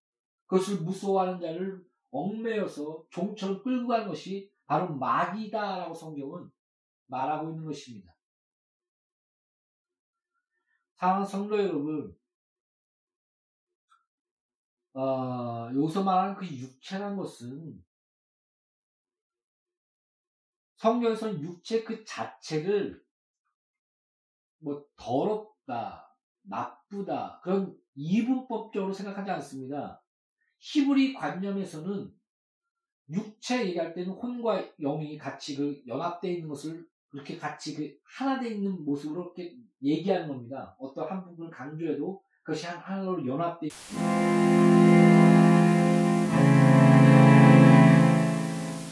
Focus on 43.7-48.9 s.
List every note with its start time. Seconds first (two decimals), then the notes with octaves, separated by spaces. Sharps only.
43.93 E3 G#3 C4 F4
46.29 C#3 E3 A3 C4 E4